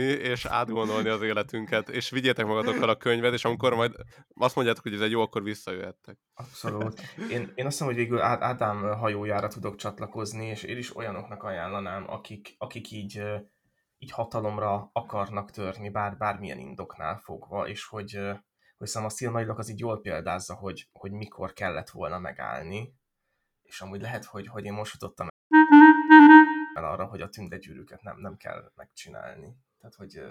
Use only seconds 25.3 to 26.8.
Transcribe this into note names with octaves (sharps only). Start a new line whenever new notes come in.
D#4
D4
D#4
D#4
D4
D#4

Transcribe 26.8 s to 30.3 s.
el arra, hogy a tündegyűrűket nem, nem kell megcsinálni. Tehát, hogy